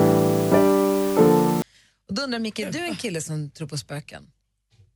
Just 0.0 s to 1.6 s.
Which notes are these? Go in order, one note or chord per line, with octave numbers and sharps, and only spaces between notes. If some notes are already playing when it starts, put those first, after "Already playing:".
Already playing: A2 E3 G3 D4
G3 D4 G4 D5
D3 F3 A#3 D4 A4